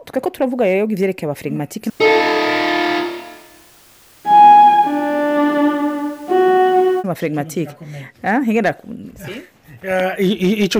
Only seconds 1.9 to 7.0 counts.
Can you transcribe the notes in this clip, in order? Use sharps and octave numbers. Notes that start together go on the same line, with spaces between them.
D#4 F4 A4
G#5
D4
F#4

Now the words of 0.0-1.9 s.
twe ko turavuga rero ibyerekeye abaferegimatike